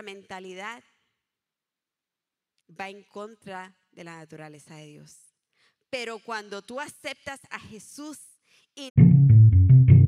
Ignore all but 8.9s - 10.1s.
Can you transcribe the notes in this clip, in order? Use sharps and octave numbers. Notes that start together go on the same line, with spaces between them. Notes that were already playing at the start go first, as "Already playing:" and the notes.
A#2 C#3 F3
C#3
A2
F#2
C3
G2 C3 D#3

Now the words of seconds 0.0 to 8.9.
mentalidad va en contra de la naturaleza de Dios. Pero cuando tú aceptas a Jesús y